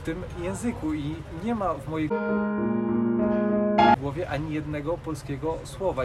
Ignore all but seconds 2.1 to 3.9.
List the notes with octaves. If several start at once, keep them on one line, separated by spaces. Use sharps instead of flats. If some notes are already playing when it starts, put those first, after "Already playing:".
Already playing: G#3 A#4
G#3
A#2
A#2
G#3
G#3
A#2 F5 G#5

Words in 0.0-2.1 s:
tym języku i nie ma w mojej